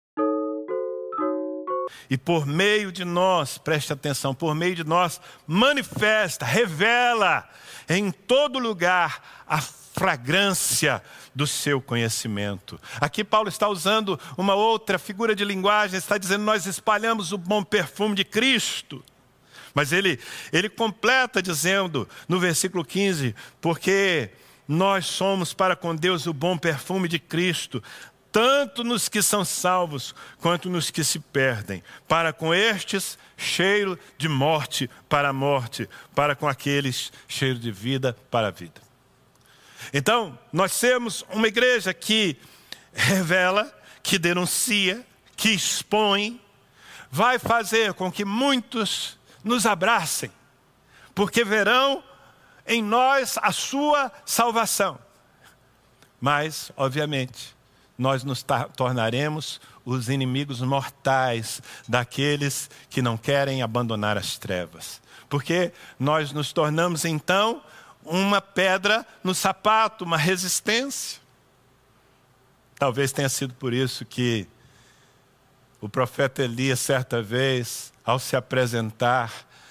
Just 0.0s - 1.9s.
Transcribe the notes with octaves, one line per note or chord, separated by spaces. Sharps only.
D#4 A4 C#5 D#6
F#4 A4 C5
E6
D#4 F#4 C#5 D#6
F#4 C5 C#6